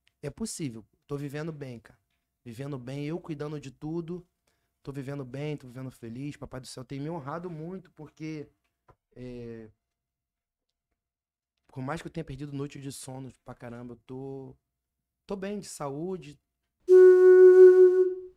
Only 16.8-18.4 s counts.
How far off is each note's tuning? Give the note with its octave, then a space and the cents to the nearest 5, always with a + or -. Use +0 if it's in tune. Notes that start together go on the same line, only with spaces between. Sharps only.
F#4 -10